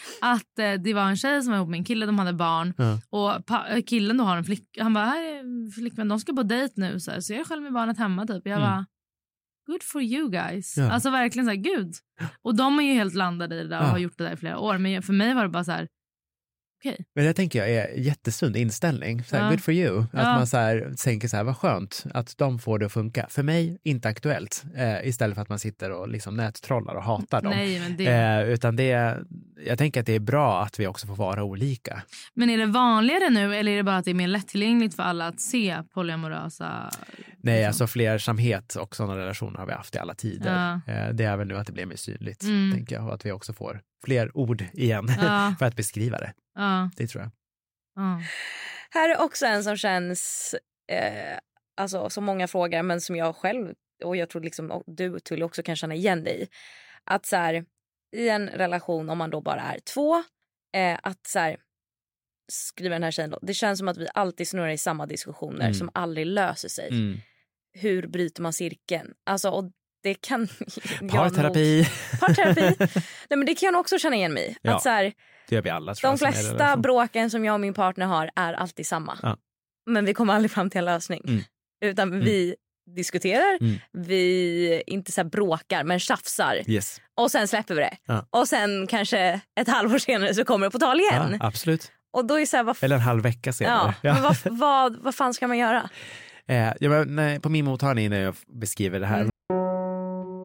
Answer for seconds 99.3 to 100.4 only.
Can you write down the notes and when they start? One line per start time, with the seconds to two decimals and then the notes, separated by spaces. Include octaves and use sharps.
99.50 F#3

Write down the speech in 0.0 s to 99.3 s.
Att eh, det var en tjej som var ihop med en kille, de hade barn. Ja. Och pa- eh, killen då har en flicka, han bara, här är flickvän, de ska på dejt nu. Så, här, så jag är själv med barnet hemma typ. Jag Mm. bara, good for you guys. Ja. Alltså verkligen så här, gud. Och de är ju helt landade i det där och Ja. har gjort det där i flera år. Men för mig var det bara så här, okej. Men det tänker jag är jättesund inställning. Så här, Ja. Good for you. Att Ja. man så här, tänker så här, vad skönt att de får det att funka. För mig, inte aktuellt. Eh, istället för att man sitter och liksom nättrollar och hatar dem. Nej, men det... Eh, utan det, jag tänker att det är bra att vi också får vara olika. Men är det vanligare nu eller är det bara att det är mer lättillgängligt för alla att se polyamorösa? Nej, liksom? alltså flersamhet och sådana relationer har vi haft i alla tider. Ja. Eh, det är väl nu att det blir mer synligt, Mm. tänker jag. Och att vi också får fler ord igen Ja. för att beskriva det. Ja, Det tror jag. ja. Här är också en som känns, eh, alltså som många frågar men som jag själv och jag tror liksom och du Tully också kan känna igen dig i. Att så här, i en relation om man då bara är två, eh, att så här, skriver den här tjejen då, det känns som att vi alltid snurrar i samma diskussioner Mm. som aldrig löser sig. Mm. Hur bryter man cirkeln? Alltså och det kan Parterapi. Parterapi. Nej men det kan jag också känna igen mig i. Ja. Att så här, Det gör vi alla de som flesta relation. bråken som jag och min partner har är alltid samma. Ja. Men vi kommer aldrig fram till en lösning. Mm. Utan vi diskuterar, Mm. vi inte så bråkar men tjafsar Yes. och sen släpper vi det. Ja. Och sen kanske ett halvår senare så kommer det på tal igen. Ja, absolut. Och då är så här, Eller en halv vecka ja, senare. Men vad, vad, vad fan ska man göra? Eh, ja, men, nej, på min mottagning när jag beskriver det här, Mm.